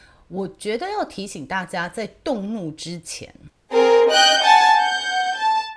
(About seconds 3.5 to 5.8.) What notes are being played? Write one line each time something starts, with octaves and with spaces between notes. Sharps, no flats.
C4 G#4 A#4
D#5 G5 F#6 G6
F#5 G#5 A5
F#5 G6
A5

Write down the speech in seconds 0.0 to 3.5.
我觉得要提醒大家，在动怒之前，